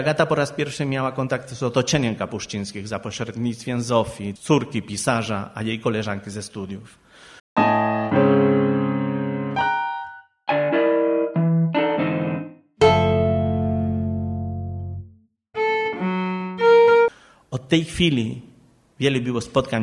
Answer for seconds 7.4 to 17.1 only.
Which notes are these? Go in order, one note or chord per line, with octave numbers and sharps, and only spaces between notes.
A2 D#5 G#5 A5
G#2 C#3 C4 C#4
G5 A#5 F#6
D3 D5 G#5
E4 A#4 D5 D#5
E3
D4 D#4 A4
G#2 D3 E3 C4 D#4
F#1 A2 F3 A4 E5
A4
F#3
A#4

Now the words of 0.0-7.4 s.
Agata po raz pierwszy miała kontakt z otoczeniem Kapuścińskich za pośrednictwem Zofii, córki pisarza, a jej koleżanki ze studiów.